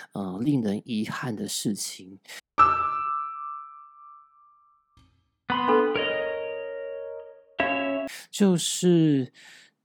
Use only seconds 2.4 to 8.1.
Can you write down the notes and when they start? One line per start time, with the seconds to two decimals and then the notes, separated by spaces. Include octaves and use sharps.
2.58 D6 E6
5.50 B3 B5 C6
5.68 D4 A4 B4
5.96 A#4 C#5 D#5
7.60 C#4 F#4 C#5 E5 F5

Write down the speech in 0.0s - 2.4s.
呃令人遗憾的事情，